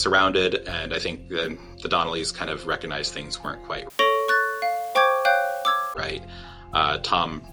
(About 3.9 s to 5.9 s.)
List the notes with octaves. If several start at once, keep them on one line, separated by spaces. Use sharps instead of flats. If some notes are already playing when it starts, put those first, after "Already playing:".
A4 C#5 C#6 A#6 D7 F7
C#6 F#6 A6
F5
C5 G5 C#6 D6 G6 G#6
C#5 F5 G5 F#6 G6
D6 E6 G#6